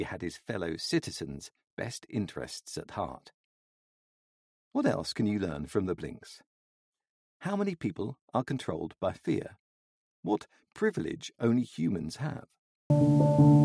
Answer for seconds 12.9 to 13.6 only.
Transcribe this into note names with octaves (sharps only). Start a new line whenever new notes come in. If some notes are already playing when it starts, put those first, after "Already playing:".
Already playing: D3 D4
D3
D4
D3